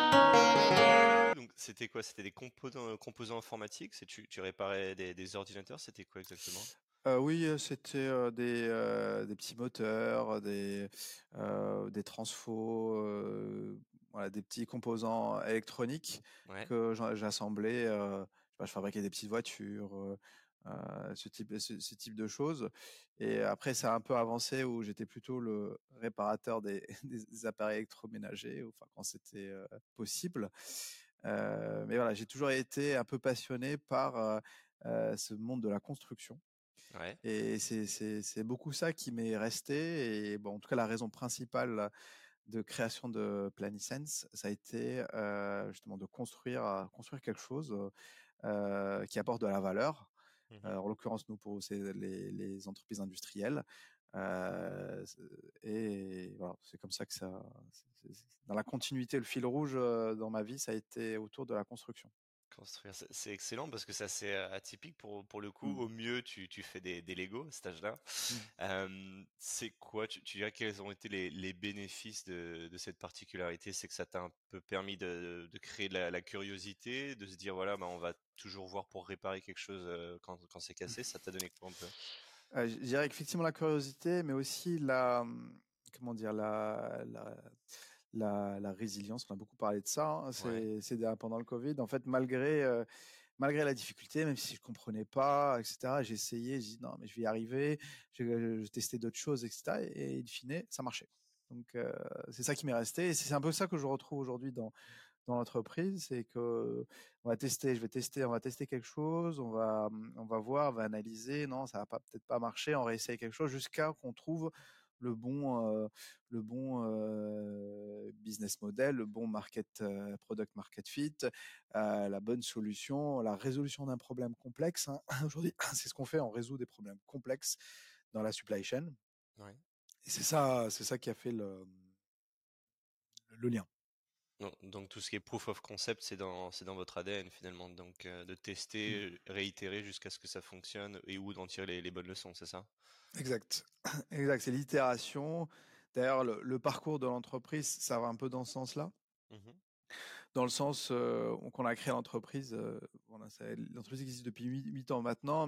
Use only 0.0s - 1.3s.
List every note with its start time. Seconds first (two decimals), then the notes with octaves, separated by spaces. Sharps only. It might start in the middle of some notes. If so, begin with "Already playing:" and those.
Already playing: B3 D#4
0.12 C#4
0.33 A#3
0.55 G#3
0.71 F#3
0.77 G#3 A#3